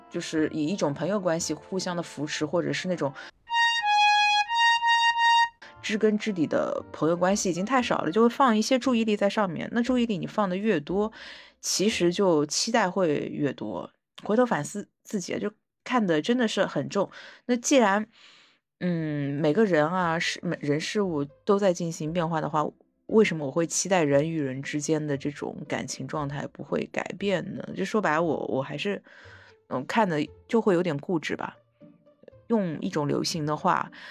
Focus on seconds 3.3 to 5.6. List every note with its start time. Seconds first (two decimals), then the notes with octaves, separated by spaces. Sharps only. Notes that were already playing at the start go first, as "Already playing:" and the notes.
3.49 A#5
3.82 G#5
4.48 A#5
4.80 A#5
5.13 A#5